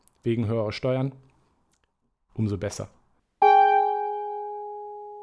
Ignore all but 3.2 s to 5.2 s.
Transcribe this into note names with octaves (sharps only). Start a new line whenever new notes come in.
G#4 G5 G#5